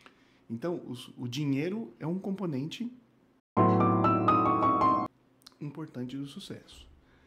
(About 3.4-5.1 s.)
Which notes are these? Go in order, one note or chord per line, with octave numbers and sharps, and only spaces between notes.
A2 F#3 B3 E4 C6
D6
E6
D#6
C#6
C#6
C6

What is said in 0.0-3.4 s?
Então, o, o dinheiro é um componente